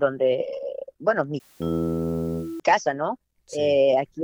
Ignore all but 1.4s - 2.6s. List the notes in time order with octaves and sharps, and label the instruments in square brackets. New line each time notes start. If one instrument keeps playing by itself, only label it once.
[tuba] E2 [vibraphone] E4